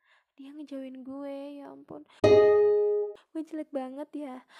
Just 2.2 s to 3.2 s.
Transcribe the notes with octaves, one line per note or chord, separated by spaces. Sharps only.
G#4 D#5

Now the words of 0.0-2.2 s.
dia ngejauhin gue ya ampun.